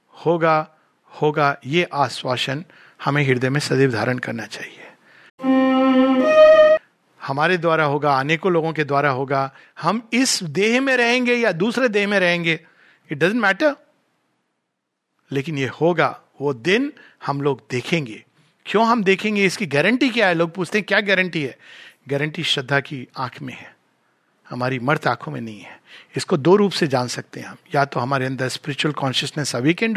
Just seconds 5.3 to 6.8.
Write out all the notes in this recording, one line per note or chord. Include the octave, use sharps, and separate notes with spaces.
C4
D#5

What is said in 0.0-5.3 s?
होगा होगा, ये आश्वासन हमें हृदय में सदैव धारण करना चाहिए।